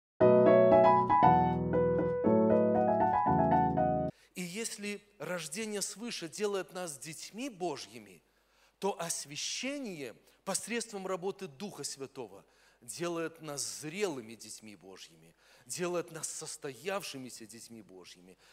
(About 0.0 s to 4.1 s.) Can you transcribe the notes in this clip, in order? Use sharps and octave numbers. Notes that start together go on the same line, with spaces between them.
B2 F#3 A3 B4 D#5
C#5 E5
E5 G#5
G#5 B5
G#5 B5
E2 B2 F#3 F#5 A5
B4
B4
A2 F#3 A3 A4 C#5
B4 D#5
D#5 F#5
E5 G#5
F#5 A5
G#5 B5
E2 C#3 F#3 A3 F#5 A5
E5 G#5
F#5 A5
D#5 F#5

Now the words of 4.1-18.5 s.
И если рождение свыше делает нас детьми Божьими, то освящение посредством работы Духа Святого делает нас зрелыми детьми Божьими, делает нас состоявшимися детьми Божьими.